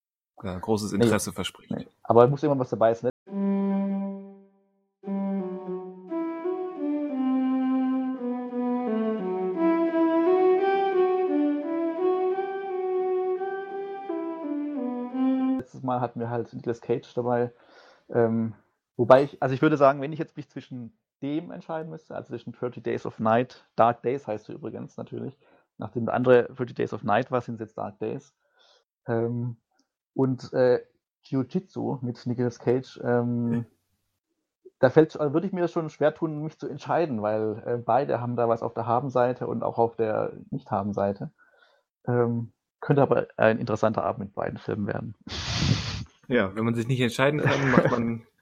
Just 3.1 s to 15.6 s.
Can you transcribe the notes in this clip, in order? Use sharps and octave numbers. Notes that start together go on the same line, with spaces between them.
G3
G3
F#3
E4
F#4
D4
C4
B3
B3
A3
F#3
E4
E4
F#4
G4
F#4
D4
E4
F#4
G4
F#4
G4
G4
E4
D4
B3
C4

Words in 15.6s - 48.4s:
Letztes Mal hatten wir halt Nicolas Cage dabei. Ähm, wobei ich, also ich würde sagen, wenn ich jetzt mich zwischen dem entscheiden müsste, also zwischen 30 Days of Night, Dark Days heißt du übrigens natürlich, nachdem der andere 30 Days of Night war, sind es jetzt Dark Days. Ähm, und äh, Jiu-Jitsu mit Nicolas Cage, ähm, da fällt, also würde ich mir schon schwer tun, mich zu entscheiden, weil äh, beide haben da was auf der Haben-Seite und auch auf der Nicht-Haben-Seite. Ähm, könnte aber ein interessanter Abend mit beiden Filmen werden. Ja, wenn man sich nicht entscheiden kann, macht man